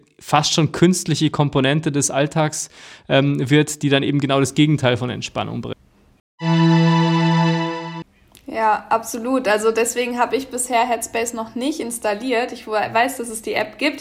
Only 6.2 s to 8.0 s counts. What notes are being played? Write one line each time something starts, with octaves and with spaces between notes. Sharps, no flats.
E3 A5 B5